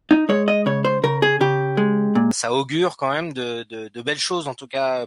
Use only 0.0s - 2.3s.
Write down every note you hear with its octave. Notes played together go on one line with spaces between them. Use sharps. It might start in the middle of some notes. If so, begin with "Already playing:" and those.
D#4
G#3 C#5
D#5
C#3 C#5
C5
C#3 A#4
G#4
C#3 G4
G#3
A#2